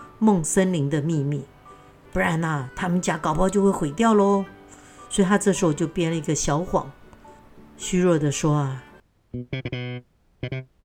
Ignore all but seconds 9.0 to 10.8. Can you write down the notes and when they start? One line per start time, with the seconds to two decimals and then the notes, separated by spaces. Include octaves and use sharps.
9.34 B2
9.53 C3
9.65 A#2
9.72 B2
10.43 B2
10.52 C3